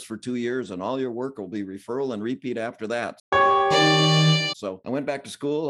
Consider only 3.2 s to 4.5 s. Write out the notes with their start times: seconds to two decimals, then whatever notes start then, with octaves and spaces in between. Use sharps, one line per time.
3.32 G4 C#5
3.71 D#3 D5